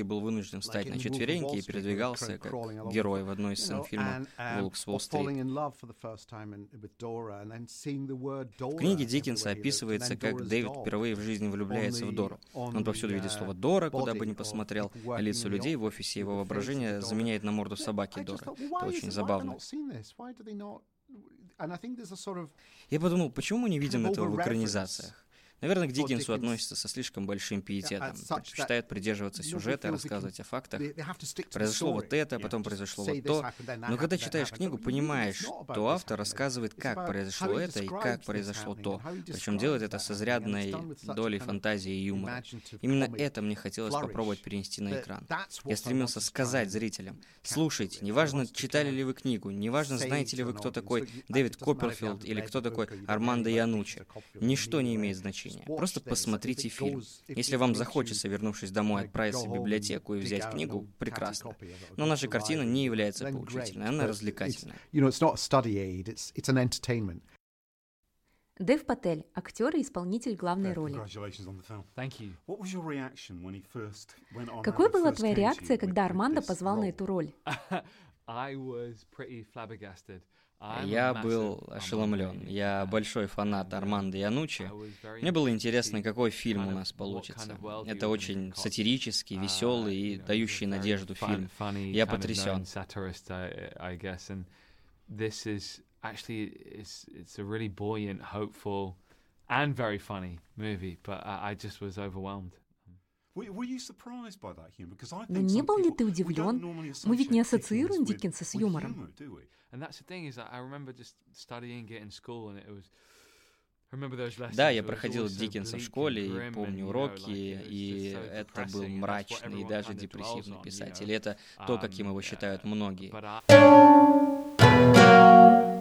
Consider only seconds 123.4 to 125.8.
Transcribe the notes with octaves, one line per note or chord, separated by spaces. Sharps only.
C#4 D4
E2 B2 B4
F#3 A#3 F#4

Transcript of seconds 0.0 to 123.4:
был вынужден встать на четвереньки и передвигался как герой в одной из сцен фильма «Волк с Уолл-стрит». В книге Диккенса описывается, как Дэвид впервые в жизни влюбляется в Дору. Он повсюду видит слово «Дора», куда бы ни посмотрел, а лица людей в офисе его воображения заменяет на морду собаки Доры. Это очень забавно. Я подумал, почему мы не видим этого в экранизациях? Наверное, к Диккенсу относятся со слишком большим пиететом, предпочитают придерживаться сюжета, рассказывать о фактах. Произошло вот это, потом произошло вот то. Но когда читаешь книгу, понимаешь, что автор рассказывает, как произошло это и как произошло то. Причем делает это с изрядной долей фантазии и юмора. Именно это мне хотелось попробовать перенести на экран. Я стремился сказать зрителям, слушайте, неважно, читали ли вы книгу, неважно, знаете ли вы, кто такой Дэвид Копперфилд или кто такой Армандо Янучи, ничто не имеет значения значения. Просто посмотрите фильм. Если вам захочется, вернувшись домой, отправиться в библиотеку и взять книгу, прекрасно. Но наша картина не является поучительной, она развлекательная. Дэв Патель, актер и исполнитель главной роли. Какой была твоя реакция, когда Армандо позвал на эту роль? Я был ошеломлен. Я большой фанат Армандо Янучи. Мне было интересно, какой фильм у нас получится. Это очень сатирический, веселый и дающий надежду фильм. Я потрясен. actually it's it's a really buoyant, hopeful, and very funny movie. But I, I just was overwhelmed. Но не был ли ты удивлен? Мы ведь не ассоциируем Диккенса с юмором. Да, я проходил Диккенса в школе и помню уроки, и это был мрачный и даже депрессивный писатель. Это то, каким его считают многие.